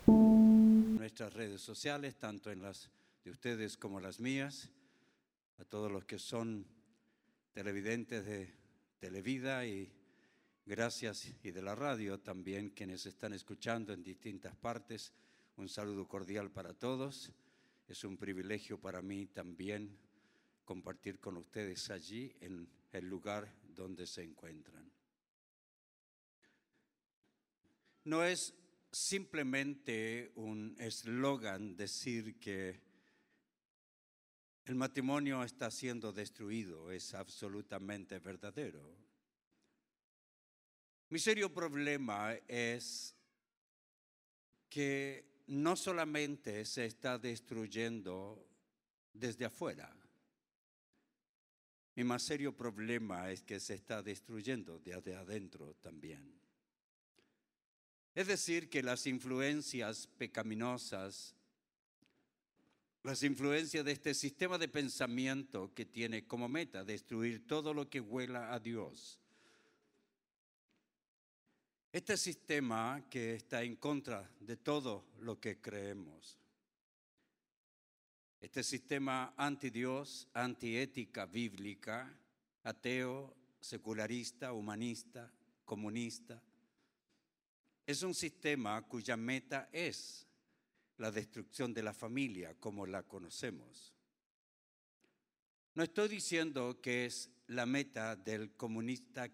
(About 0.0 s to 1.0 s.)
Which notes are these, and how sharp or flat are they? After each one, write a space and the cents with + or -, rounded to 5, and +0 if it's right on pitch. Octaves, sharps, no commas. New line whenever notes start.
A3 +0